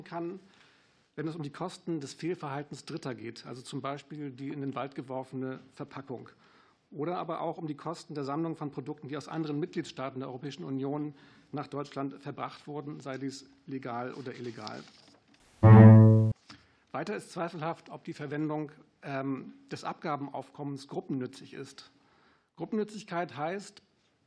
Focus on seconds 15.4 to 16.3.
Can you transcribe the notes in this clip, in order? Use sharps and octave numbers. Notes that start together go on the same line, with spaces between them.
A2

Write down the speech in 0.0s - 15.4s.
kann, wenn es um die Kosten des Fehlverhaltens Dritter geht, also zum Beispiel die in den Wald geworfene Verpackung, oder aber auch um die Kosten der Sammlung von Produkten, die aus anderen Mitgliedstaaten der Europäischen Union nach Deutschland verbracht wurden, sei dies legal oder illegal.